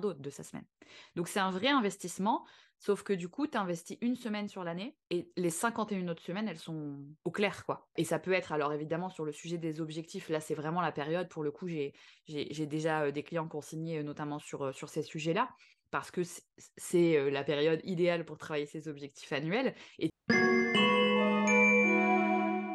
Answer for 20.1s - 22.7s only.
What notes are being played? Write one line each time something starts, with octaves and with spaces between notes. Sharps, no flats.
A#3 F#4 G#6 A6 C7
G#3 B4 C#6 E7 F#7
D#5 A5
B4 D7
E4 F#4